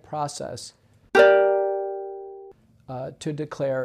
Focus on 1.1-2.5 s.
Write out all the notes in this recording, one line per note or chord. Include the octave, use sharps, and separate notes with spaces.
G4 A#4 D5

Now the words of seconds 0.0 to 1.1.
process